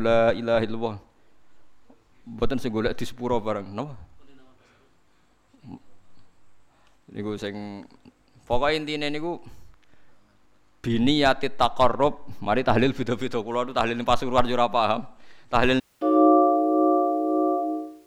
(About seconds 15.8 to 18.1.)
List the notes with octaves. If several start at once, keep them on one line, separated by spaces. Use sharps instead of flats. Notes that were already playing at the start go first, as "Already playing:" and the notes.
D#4 F#4 A4 C#5 F5 D6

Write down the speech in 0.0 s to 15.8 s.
la ilaha illallah. Boten sing golek di sepuro bareng napa niku sing Pokoknya intinya niku bini yati takarrub, mari tahlil beda-beda. Kulo itu tahlil Pasuruan yo ora paham. Tahlil